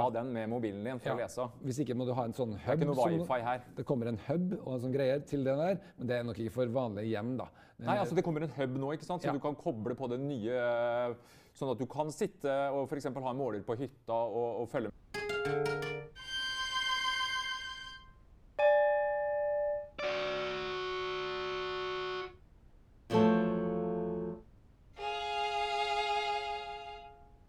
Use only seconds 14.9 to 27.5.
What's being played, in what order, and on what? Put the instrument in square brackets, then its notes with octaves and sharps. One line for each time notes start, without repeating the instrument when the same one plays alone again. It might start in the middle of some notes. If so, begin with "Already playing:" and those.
[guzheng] G#4
F5
D3
A#4
D5
[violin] C6 G6
[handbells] D5 G#5
[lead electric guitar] F#4 D5
[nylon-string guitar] E2 F3 F#3 A3 A4 A5
[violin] G#4 F5